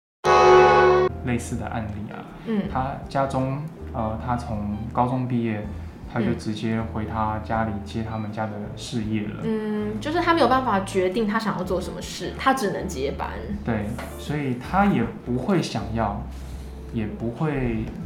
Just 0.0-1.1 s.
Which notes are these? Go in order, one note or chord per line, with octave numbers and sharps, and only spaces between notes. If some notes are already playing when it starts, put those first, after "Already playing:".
D2 F#4 G#4 A4 B4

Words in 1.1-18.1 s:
类似的案例啊。嗯，他家中，呃，他从高中毕业，他就直接回他家里接他们家的事业了。嗯，就是他没有办法决定他想要做什么事，他只能接班。对，所以他也不会想要，也不会